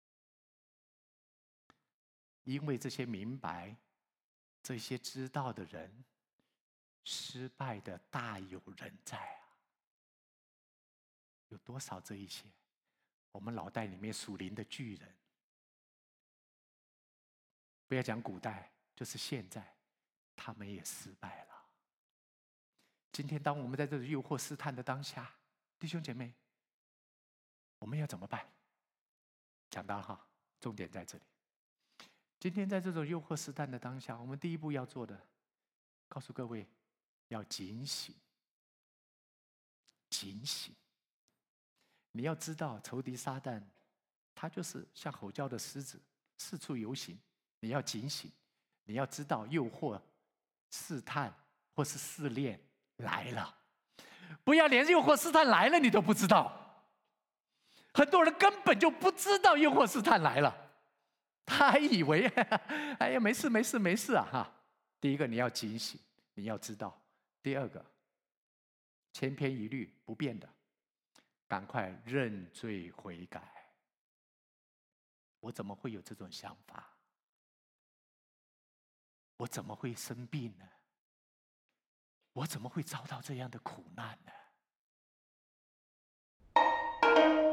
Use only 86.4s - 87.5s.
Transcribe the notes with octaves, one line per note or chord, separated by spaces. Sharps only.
A#5
A#4
D#4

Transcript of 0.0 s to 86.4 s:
因为这些明白、这些知道的人，失败的大有人在啊。有多少这一些？我们脑袋里面属灵的巨人，不要讲古代，就是现在，他们也失败了。今天，当我们在这种诱惑试探的当下，弟兄姐妹，我们要怎么办？讲到哈，重点在这里。今天在这种诱惑试探的当下，我们第一步要做的，告诉各位，要警醒，警醒。你要知道，仇敌撒旦，他就是像吼叫的狮子，四处游行。你要警醒，你要知道诱惑、试探或是试炼来了，不要连诱惑试探来了你都不知道。很多人根本就不知道诱惑试探来了，他还以为哎呀没事没事没事啊哈。第一个你要警醒，你要知道；第二个，千篇一律不变的。赶快认罪悔改！我怎么会有这种想法？我怎么会生病呢？我怎么会遭到这样的苦难呢？